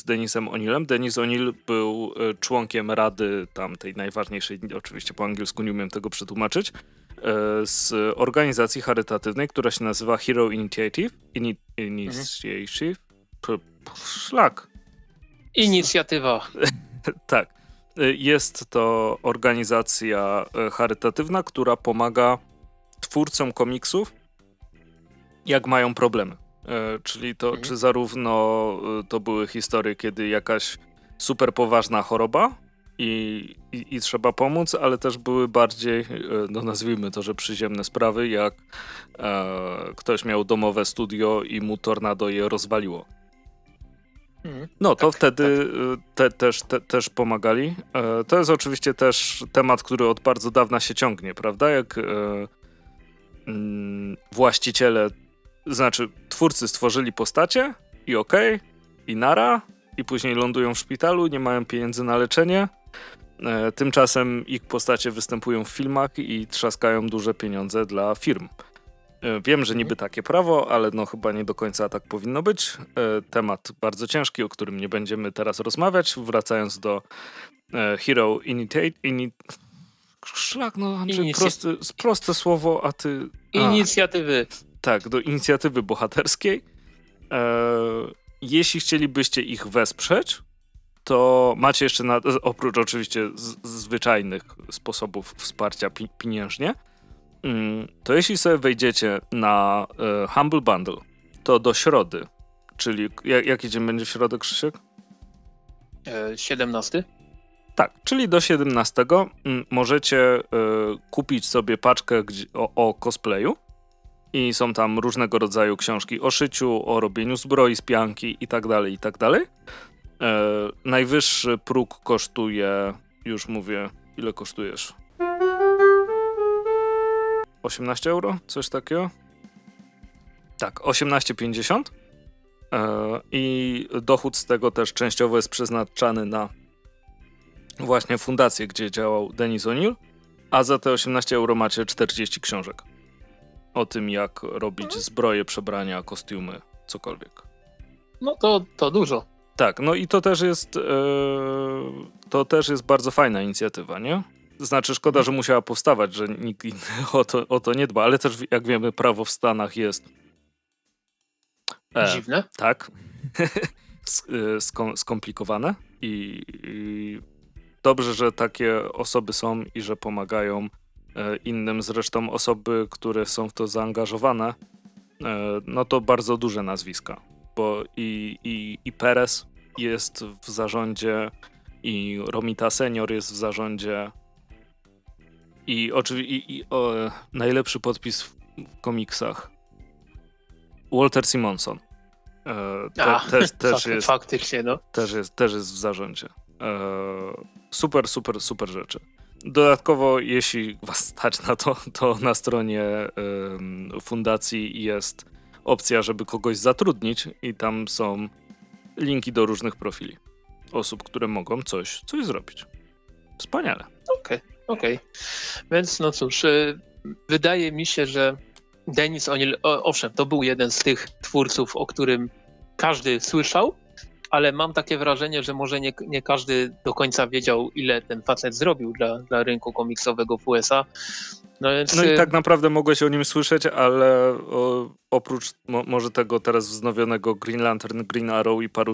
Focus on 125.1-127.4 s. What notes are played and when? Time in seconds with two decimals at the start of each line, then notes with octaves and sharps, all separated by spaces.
125.20 F4
125.40 F#4
125.59 G4
125.79 G4
126.08 A4
126.37 G#4
126.66 A4